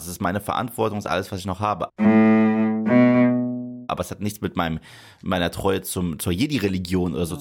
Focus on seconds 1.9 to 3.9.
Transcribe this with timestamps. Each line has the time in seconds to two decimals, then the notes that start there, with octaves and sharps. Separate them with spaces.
2.00 A2
2.87 B2